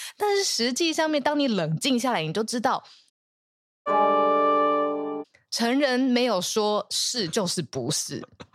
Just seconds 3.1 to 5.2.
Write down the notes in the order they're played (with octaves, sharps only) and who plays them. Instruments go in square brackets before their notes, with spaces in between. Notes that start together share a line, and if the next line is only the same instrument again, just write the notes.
[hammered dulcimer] D3 G3 G#3 [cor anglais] D5